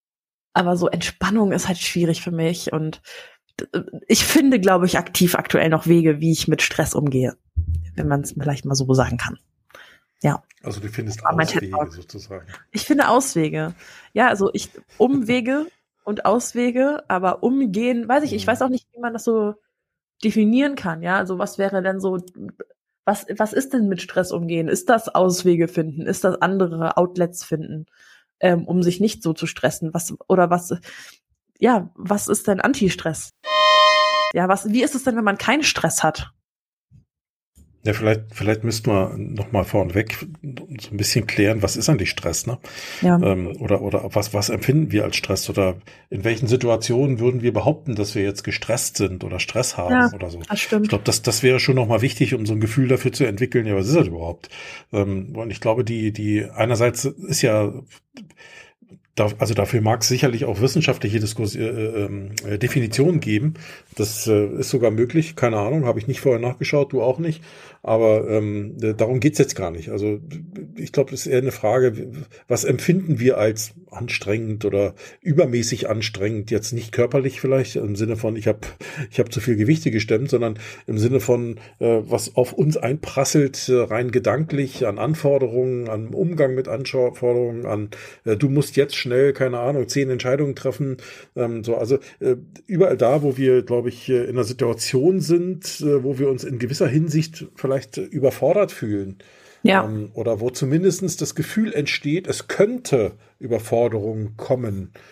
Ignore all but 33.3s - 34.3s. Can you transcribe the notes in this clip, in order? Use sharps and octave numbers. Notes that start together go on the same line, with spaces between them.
D#5 C6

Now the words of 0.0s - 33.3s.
aber so Entspannung ist halt schwierig für mich und ich finde, glaube ich, aktiv aktuell noch Wege, wie ich mit Stress umgehe, wenn man es vielleicht mal so sagen kann. Ja. Also du findest Auswege sozusagen. Ich finde Auswege. Ja, also ich Umwege und Auswege, aber umgehen, weiß ich, ich weiß auch nicht, wie man das so definieren kann, ja? Also was wäre denn so was was ist denn mit Stress umgehen? Ist das Auswege finden? Ist das andere Outlets finden, ähm, um sich nicht so zu stressen? Was oder was ja, was ist denn Anti-Stress?